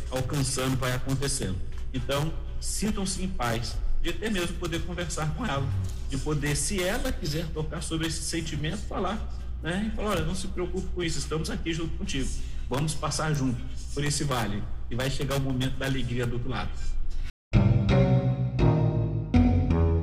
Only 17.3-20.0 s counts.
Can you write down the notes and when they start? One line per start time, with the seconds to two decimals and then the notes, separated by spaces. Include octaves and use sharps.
17.53 F1 A2 C3 G3
17.89 B1 C3 F3 F#3
18.59 A1 A#2 D#3
19.34 F#1 F2 B3
19.70 E2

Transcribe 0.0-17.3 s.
alcançando, vai acontecendo. Então, sintam-se em paz de até mesmo poder conversar com ela, de poder, se ela quiser tocar sobre esse sentimento, falar, né? E falar, olha, não se preocupe com isso, estamos aqui junto contigo, vamos passar junto por esse vale e vai chegar o momento da alegria do outro lado.